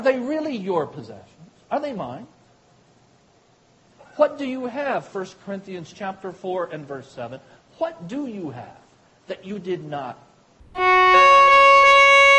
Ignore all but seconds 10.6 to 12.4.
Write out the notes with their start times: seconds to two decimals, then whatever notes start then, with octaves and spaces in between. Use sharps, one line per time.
10.78 F#4
11.14 C#5
11.49 C#5
11.85 C#5